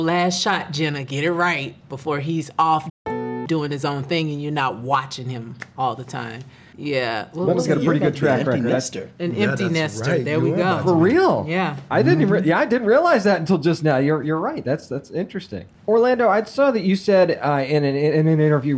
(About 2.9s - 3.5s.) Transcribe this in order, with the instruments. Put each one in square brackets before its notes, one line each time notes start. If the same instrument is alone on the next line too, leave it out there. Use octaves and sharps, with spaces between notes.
[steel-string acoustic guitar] B2 F#3 B3 [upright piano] A4